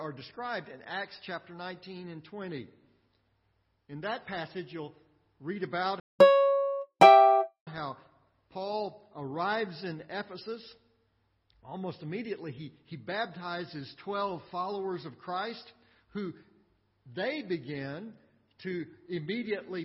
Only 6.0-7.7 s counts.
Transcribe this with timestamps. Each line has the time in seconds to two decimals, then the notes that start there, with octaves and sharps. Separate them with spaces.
6.20 C#5
7.01 G4 E5 G5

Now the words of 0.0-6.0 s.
are described in Acts chapter 19 and 20. In that passage, you'll read about